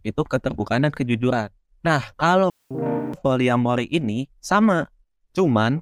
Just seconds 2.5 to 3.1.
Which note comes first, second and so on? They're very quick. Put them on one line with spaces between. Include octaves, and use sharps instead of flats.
C3 D#3 A#3 D#4 D4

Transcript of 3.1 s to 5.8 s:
poliamori ini sama, cuman